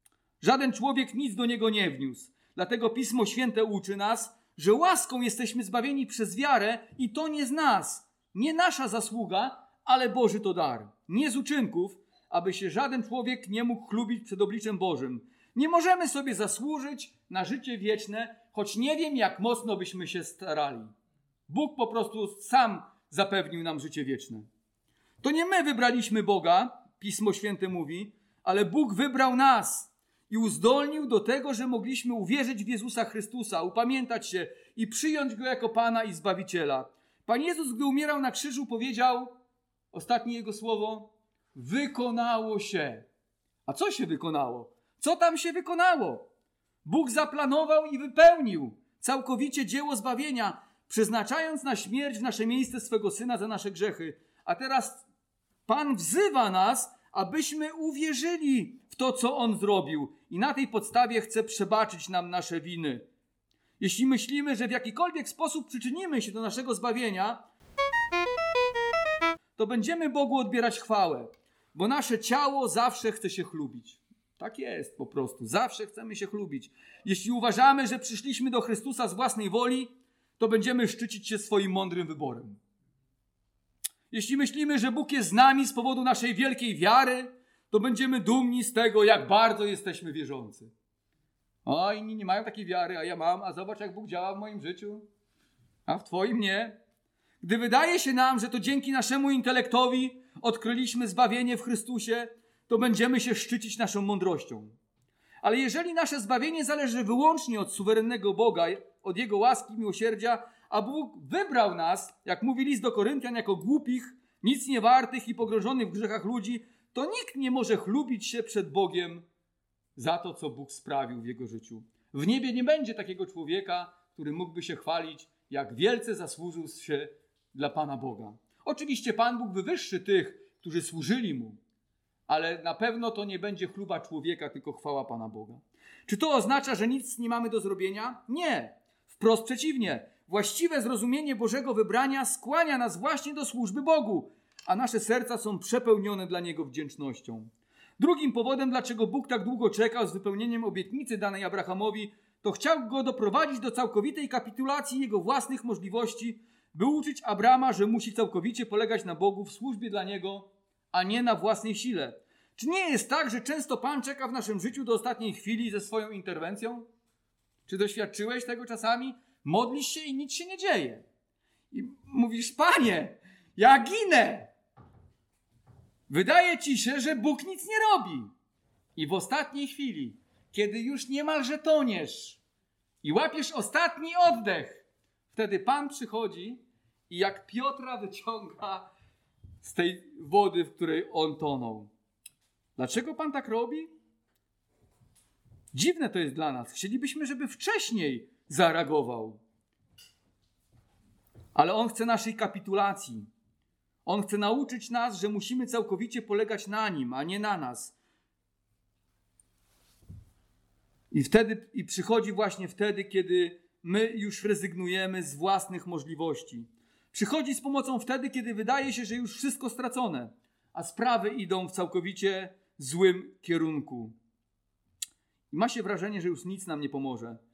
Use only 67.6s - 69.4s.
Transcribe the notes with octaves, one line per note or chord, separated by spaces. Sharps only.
C#5
A#5
F4
B4
E5
B4
A#4
E5
D#5
E4